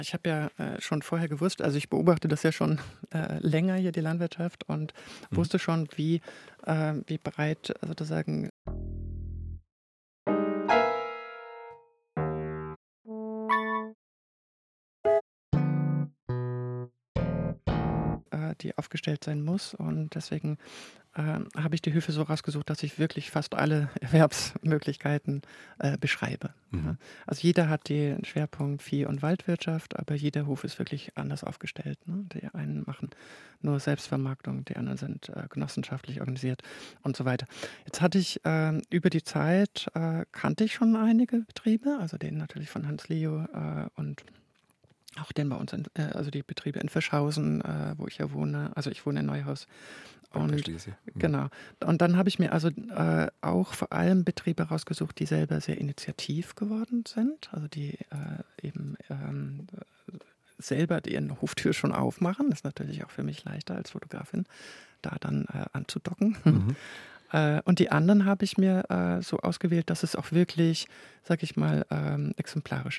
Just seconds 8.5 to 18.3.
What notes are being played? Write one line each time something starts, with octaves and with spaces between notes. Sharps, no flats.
E1
G3 G#3 D#4
A#4 B4 E5 F5 G#5 A#5
D#2
A3
B5 C#6 A6
G#4 E5
D3 F3 G#3 B3
B2
D#1 F3
D#1 A1 D2 D#3